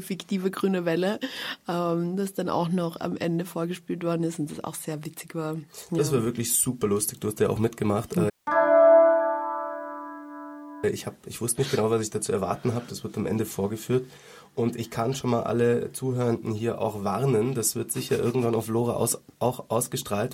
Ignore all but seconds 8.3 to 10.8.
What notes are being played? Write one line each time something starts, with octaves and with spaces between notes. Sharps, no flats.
D4 E4